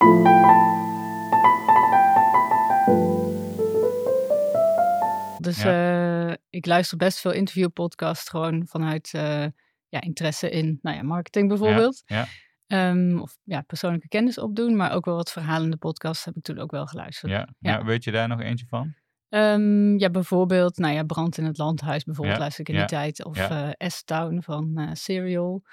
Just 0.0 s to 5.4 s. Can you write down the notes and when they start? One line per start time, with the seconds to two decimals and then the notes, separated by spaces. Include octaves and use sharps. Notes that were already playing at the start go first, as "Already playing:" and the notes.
0.01 A2 F3 A3 B5
0.25 G5
0.44 B5
0.49 A5
1.32 A5
1.44 B5
1.68 A5
1.76 B5
1.83 A5
1.92 G5
2.16 A5
2.34 B5
2.51 A5
2.70 G5
2.87 G2 F3 A3 B4
3.59 A4
3.74 A4
3.83 B4
4.06 C5
4.30 D5
4.55 E5
4.78 F5
5.02 A5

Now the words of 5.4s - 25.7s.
Dus ik luister best veel interviewpodcasts gewoon vanuit ja, interesse in nou ja, marketing bijvoorbeeld. Ja, Ehm, of ja, persoonlijke kennis opdoen, maar ook wel wat verhalende podcasts heb ik toen ook wel geluisterd. ja, Ja. ja. weet je daar nog eentje van? Ehm, ja, bijvoorbeeld, nou ja, Brand in het Landhuis bijvoorbeeld Ja, luister ik in ja, die tijd. Of ja. eh S-Town van eh, Serial.